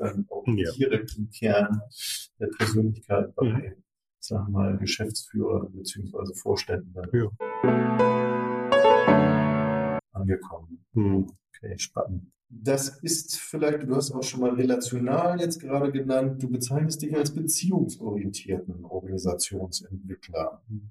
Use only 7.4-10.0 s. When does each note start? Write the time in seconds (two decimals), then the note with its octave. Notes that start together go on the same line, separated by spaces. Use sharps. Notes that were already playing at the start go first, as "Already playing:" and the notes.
Already playing: A4 B4
7.63 B2 A3
7.99 B4
8.72 C#5
8.84 A4
8.90 B4
9.07 F#2 D3 A3 C#5